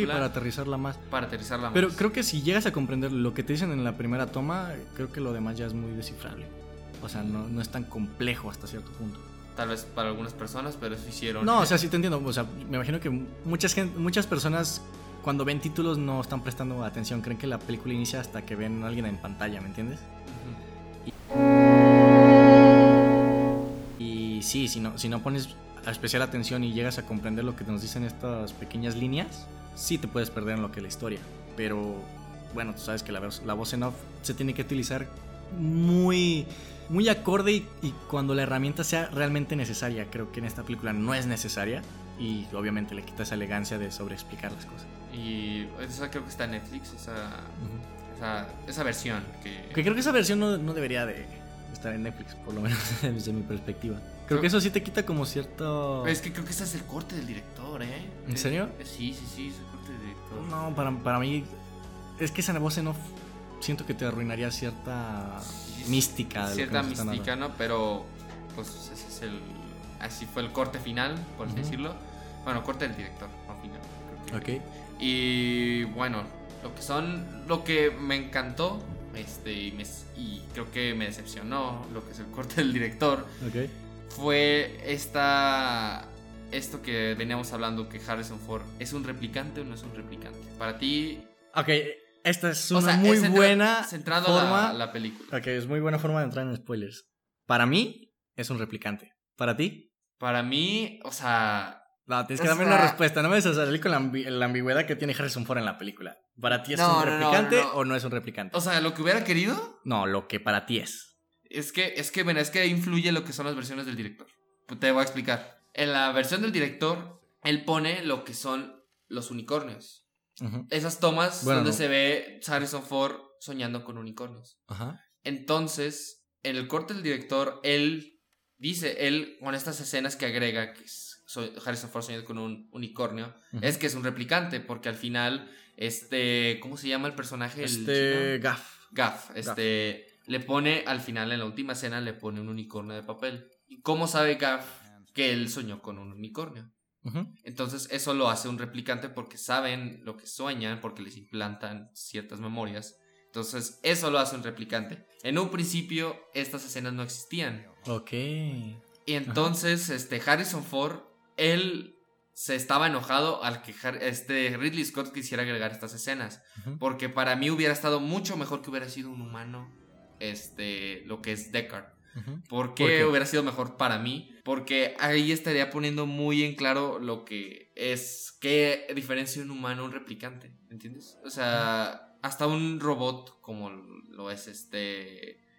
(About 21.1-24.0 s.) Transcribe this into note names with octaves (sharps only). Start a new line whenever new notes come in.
B2 A3 C#4